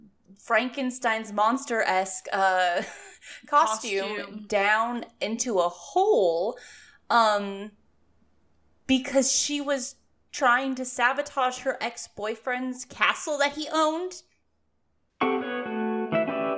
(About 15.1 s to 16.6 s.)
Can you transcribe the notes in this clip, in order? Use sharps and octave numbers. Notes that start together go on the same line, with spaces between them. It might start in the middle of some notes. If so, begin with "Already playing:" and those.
C4 G4 A4 F#5 C#6
B3 B4 C#5
A3 F#4
E3 E4 E5
C#4 G4 B4 D5 E5